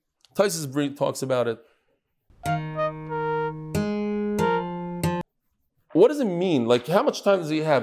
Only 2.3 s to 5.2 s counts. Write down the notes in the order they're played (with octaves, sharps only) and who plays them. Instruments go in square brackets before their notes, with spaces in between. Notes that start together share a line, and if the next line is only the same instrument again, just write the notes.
[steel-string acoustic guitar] D#3 [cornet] F5
[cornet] D#5
A#4
[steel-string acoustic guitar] G#3
[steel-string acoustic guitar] F3 [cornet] A#4
[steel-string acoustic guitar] F3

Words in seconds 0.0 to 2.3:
Tysus talks about it.